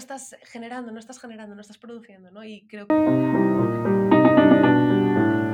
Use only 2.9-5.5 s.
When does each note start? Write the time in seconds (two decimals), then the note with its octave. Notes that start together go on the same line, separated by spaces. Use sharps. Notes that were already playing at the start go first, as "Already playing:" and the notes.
Already playing: D#4
3.06 C3
3.32 E3 G3
3.58 A#2
3.85 G3
4.11 C3 D#4
4.25 D#4
4.37 E3 G3 D4
4.51 D4
4.63 B2 D4
4.90 G3
5.16 A2